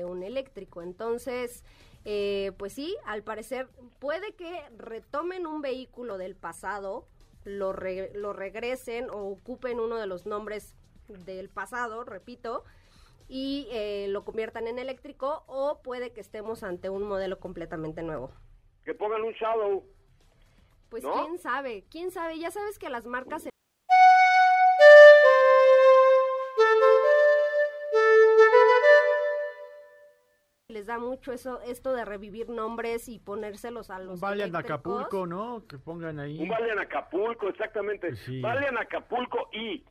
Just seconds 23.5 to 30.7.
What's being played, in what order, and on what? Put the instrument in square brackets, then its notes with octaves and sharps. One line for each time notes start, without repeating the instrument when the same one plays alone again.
[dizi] F#5
D5
C5
A4
C5
D5
A4
A4
B4
B4
D5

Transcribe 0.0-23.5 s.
un eléctrico. Entonces, eh, pues sí, al parecer puede que retomen un vehículo del pasado, lo, lo regresen o ocupen uno de los nombres del pasado, repito, y eh, lo conviertan en eléctrico o puede que estemos ante un modelo completamente nuevo. Que pongan un Shadow. Pues quién sabe, quién sabe, ya sabes que a las marcas se